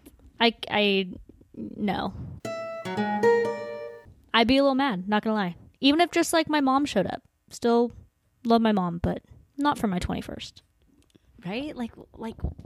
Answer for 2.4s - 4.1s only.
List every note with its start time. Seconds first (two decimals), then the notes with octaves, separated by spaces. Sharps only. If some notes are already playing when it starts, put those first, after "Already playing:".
2.45 E5
2.85 F#3
2.97 G#3
3.23 A#4
3.45 D5